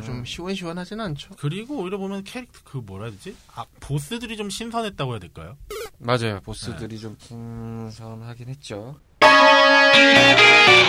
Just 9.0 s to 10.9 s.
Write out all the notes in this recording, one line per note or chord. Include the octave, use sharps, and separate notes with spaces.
C#4 C#5 D#5 A5 B5
A#3
B1 G4
A#3 G#4
F2 A#2 F#4 D5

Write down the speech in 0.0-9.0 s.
좀 시원시원하진 않죠. 그리고 오히려 보면 캐릭터, 그 뭐라 해야 되지? 아, 보스들이 좀 신선했다고 해야 될까요? 맞아요. 보스들이 좀 신선하긴 했죠.